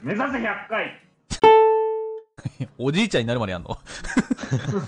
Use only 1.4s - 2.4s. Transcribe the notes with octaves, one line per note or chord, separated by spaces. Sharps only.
A4